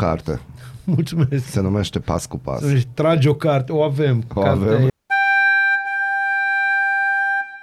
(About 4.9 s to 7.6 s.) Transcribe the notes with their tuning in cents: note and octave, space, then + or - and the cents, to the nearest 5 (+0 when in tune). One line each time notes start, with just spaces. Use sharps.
G5 +10
G5 +10